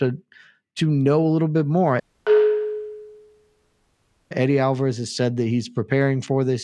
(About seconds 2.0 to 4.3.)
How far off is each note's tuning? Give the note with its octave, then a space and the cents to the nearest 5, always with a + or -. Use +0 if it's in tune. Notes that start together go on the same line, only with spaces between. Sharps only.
G#4 +35